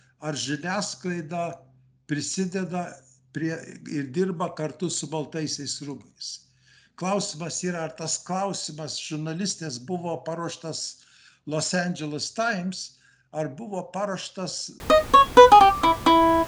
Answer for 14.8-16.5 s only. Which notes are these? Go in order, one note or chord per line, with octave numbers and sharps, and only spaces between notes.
D#5
C#5
B4
G#4
G4
E4
E4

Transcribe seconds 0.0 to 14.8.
ar žiniasklaida prisideda prie, ir dirba kartu su Baltaisiais rūmais. Klausimas yra, ar tas klausimas žurnalistės buvo paruoštas Los Angeles Times, ar buvo paruoštas